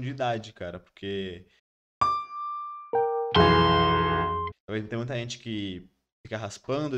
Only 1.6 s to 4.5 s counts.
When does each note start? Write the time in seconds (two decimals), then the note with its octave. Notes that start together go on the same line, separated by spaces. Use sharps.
2.01 D6
2.93 A#4 G5
3.36 B1 F2 E3 G#4 C6